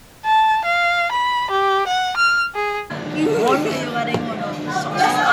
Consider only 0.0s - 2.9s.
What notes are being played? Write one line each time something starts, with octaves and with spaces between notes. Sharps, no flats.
A5
F5
B5
G4
F#5
F6
G#4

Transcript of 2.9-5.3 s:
ngono ya ada yang ngono